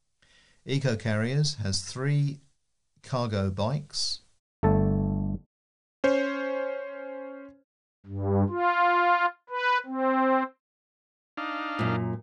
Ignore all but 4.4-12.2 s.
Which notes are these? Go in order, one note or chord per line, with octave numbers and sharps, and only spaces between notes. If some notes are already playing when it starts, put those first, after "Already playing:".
G1 A3 A4 A5
C#4 C5 C#5
G2
F4
B4
C4
D4 D#4 F5
F#2 A#2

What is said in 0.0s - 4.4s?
Eco Carriers has three cargo bikes,